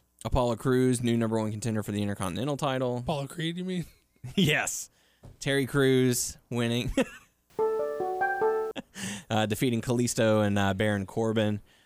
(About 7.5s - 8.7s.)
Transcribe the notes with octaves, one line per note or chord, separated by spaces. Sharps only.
A4
D5
F#4
G5
A4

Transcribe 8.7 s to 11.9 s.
uh, defeating Kalisto and uh, Baron Corbin.